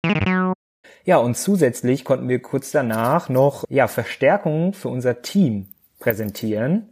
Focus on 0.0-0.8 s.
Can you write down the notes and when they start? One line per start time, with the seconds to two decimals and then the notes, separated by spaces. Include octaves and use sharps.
0.04 E3
0.09 G#3
0.15 D#3
0.21 G2
0.26 F#3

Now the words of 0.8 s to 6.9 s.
Ja, und zusätzlich konnten wir kurz danach noch ja Verstärkungen für unser Team präsentieren.